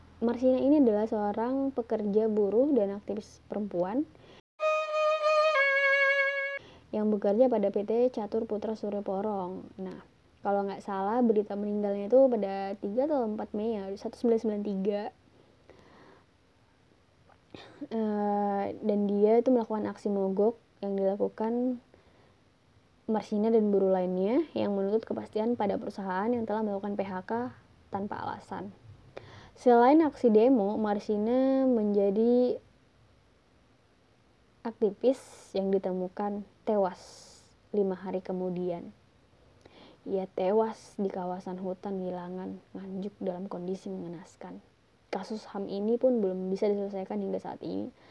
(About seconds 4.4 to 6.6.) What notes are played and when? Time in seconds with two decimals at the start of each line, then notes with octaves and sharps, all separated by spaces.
4.61 D#5
4.92 D#5
5.24 D#5
5.55 C#5